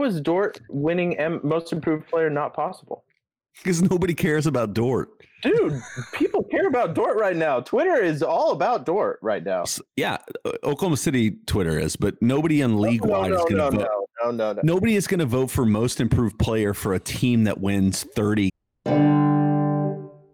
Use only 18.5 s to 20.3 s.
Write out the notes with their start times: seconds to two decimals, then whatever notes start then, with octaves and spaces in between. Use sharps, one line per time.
18.86 D3 G3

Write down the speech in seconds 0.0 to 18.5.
is Dort winning M- most improved player not possible? because nobody cares about Dort. Dude, people care about Dort right now. Twitter is all about Dort right now. S- Yeah, Oklahoma City Twitter is, but nobody in league wide no, is going to no, vote. No, no, no. Nobody is going to vote for most improved player for a team that wins 30